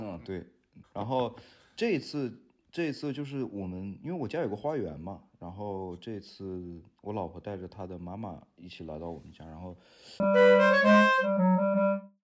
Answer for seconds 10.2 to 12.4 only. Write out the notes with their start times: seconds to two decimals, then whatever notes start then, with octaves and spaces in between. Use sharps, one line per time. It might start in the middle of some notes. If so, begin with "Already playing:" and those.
Already playing: G3
10.34 B4
10.58 C5
10.72 C#5
10.83 G#3 C5
11.20 G3
11.38 F#3
11.57 G3
11.76 G3